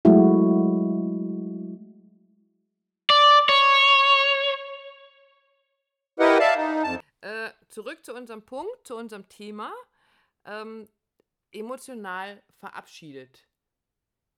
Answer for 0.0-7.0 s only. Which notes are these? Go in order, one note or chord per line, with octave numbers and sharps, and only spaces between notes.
F#3 G#3 A3 E4 F#4
D5
C#5
E4 G4 A#4 B4 D#5 F#5
D5 E5 F5 A5
D#4
F2 A5